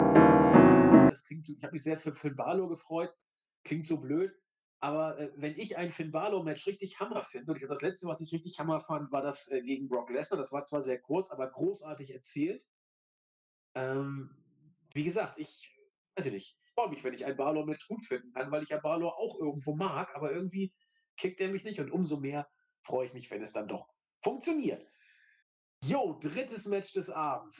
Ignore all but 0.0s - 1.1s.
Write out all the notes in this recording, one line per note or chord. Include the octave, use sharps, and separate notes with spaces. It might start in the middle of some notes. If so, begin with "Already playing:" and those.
Already playing: D#2 C#3 E3 G3
D#2 C#3 E3 G3
E2 C3 D#3 F#3
C3 D#3 F#3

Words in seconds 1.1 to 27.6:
Das klingt so, ich habe mich sehr für Finn Balor gefreut. Klingt so blöd. Aber äh, wenn ich ein Finn Balor-Match richtig Hammer finde, und ich das letzte, was ich richtig Hammer fand, war das äh, gegen Brock Lesnar. Das war zwar sehr kurz, aber großartig erzählt. Ähm, wie gesagt, ich weiß ich nicht. Ich freue mich, wenn ich ein Balor-Match gut finden kann, weil ich ja Balor auch irgendwo mag, aber irgendwie kickt er mich nicht und umso mehr freue ich mich, wenn es dann doch funktioniert. Jo, drittes Match des Abends.